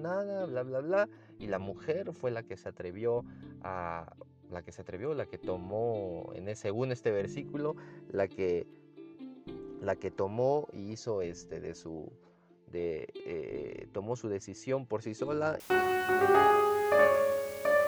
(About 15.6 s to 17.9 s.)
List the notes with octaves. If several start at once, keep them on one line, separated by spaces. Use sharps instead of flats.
F#4
F#4
G4
G#4
D5
C#5
D5